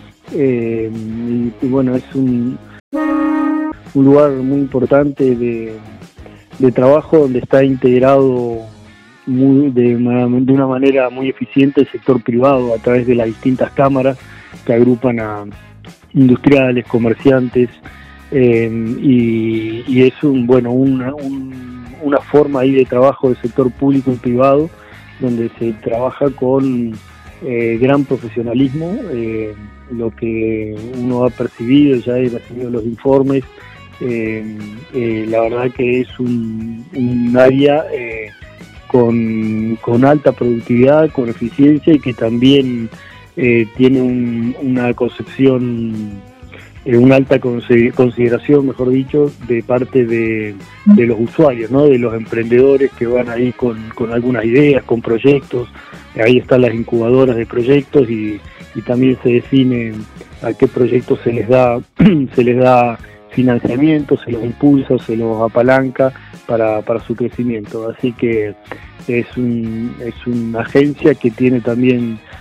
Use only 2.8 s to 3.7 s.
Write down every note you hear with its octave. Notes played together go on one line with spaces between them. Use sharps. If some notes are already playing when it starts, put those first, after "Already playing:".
C#4 D#4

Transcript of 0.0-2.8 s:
Eh, y, bueno, es un,